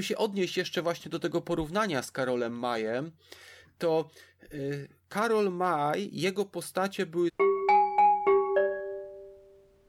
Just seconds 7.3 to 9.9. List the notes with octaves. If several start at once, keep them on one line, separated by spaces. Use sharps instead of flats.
G4
G#5
G#5
G4
D5